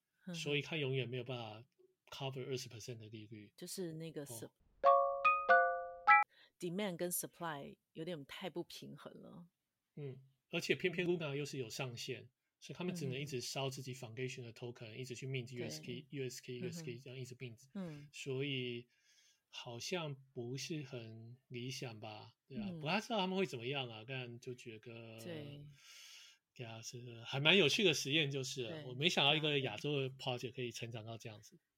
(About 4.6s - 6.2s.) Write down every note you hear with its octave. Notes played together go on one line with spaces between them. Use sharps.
C#5 F5 C#6 D6
D#6 D#7
C5 F5 D6 F#6
G#5 E6 G#6 B6 D7